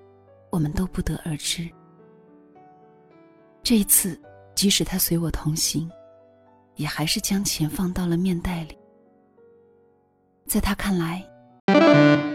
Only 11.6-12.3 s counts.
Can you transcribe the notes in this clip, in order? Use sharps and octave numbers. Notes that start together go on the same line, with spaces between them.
G3
D4
E4
D4
D3